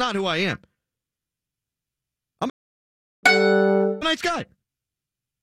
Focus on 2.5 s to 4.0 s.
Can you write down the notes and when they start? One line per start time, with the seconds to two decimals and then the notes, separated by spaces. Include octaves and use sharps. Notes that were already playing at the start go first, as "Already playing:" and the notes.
3.25 G3 A4 F#5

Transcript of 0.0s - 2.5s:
not who I am. I'm